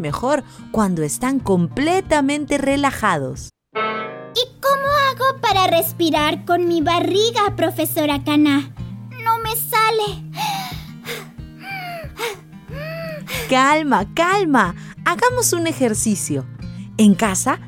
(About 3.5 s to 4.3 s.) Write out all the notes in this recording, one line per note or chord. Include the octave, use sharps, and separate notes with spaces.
C3 D#3 F#3 A3